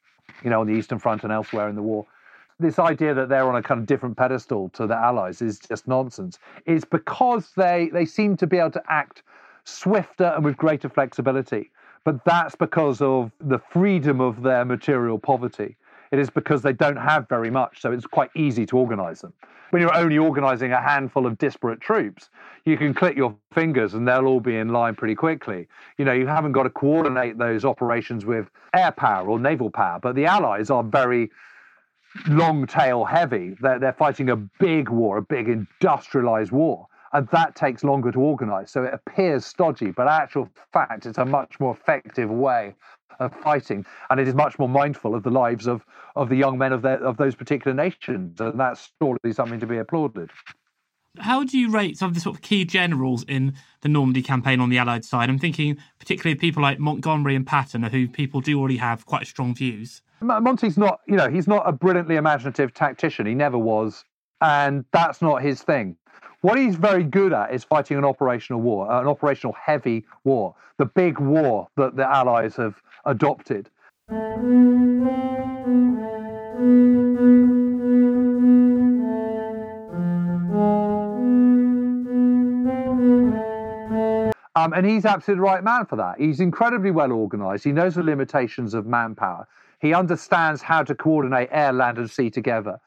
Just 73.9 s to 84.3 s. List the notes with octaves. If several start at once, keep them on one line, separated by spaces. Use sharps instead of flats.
A3
B3
C4
B3
A3
B3
B3
B3
B3
B3
A3
F3
G#3
B3
B3
C4
B3
A3
A3